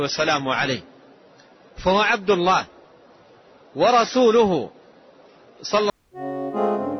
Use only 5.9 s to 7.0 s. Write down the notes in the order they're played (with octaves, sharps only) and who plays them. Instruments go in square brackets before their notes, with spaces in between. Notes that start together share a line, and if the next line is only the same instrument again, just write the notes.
[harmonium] C#3 F#4
G#3 A3 C4 F4 G#4
G2 C#3 C4